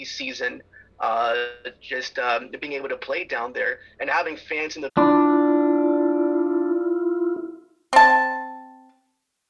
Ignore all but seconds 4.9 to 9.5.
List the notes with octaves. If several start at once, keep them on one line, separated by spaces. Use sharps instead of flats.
D4 E4 F4
C4 A5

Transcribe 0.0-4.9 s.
season, uh, just um, being able to play down there and having fans in the